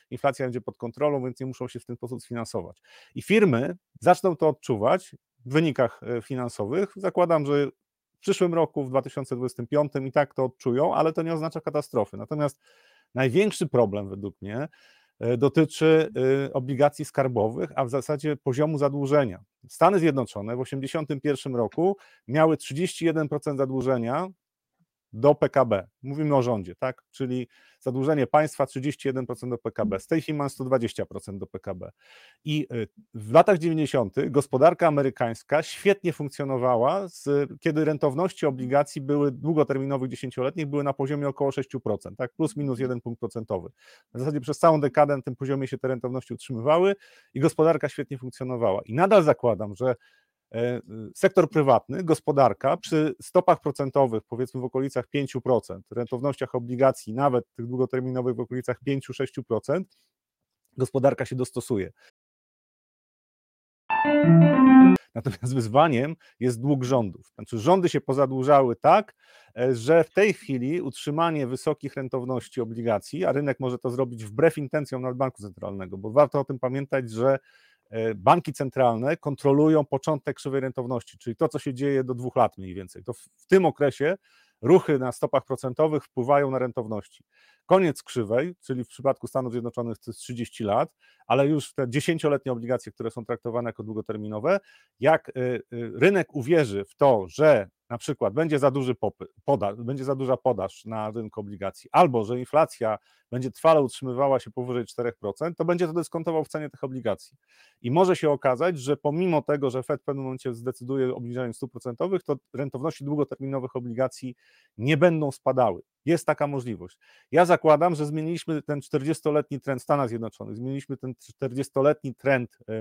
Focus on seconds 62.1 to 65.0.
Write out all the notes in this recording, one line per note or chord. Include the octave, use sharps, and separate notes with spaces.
A5
D4
E3
D4
C4
C4
F#3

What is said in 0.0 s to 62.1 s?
inflacja będzie pod kontrolą, więc nie muszą się w ten sposób sfinansować. I firmy zaczną to odczuwać w wynikach e, finansowych. Zakładam, że w przyszłym roku, w 2025 i tak to odczują, ale to nie oznacza katastrofy. Natomiast największy problem według mnie e, dotyczy e, obligacji skarbowych, a w zasadzie poziomu zadłużenia. Stany Zjednoczone w 1981 roku miały 31% zadłużenia do PKB. Mówimy o rządzie, tak? Czyli zadłużenie państwa 31% do PKB. Z tej mamy 120% do PKB. I y, w latach 90. gospodarka amerykańska świetnie funkcjonowała, z, kiedy rentowności obligacji były długoterminowych, dziesięcioletnich, były na poziomie około 6%, tak? Plus minus jeden punkt procentowy. W zasadzie przez całą dekadę na tym poziomie się te rentowności utrzymywały i gospodarka świetnie funkcjonowała. I nadal zakładam, że sektor prywatny, gospodarka przy stopach procentowych powiedzmy w okolicach 5%, rentownościach obligacji nawet tych długoterminowych w okolicach 5-6%, gospodarka się dostosuje.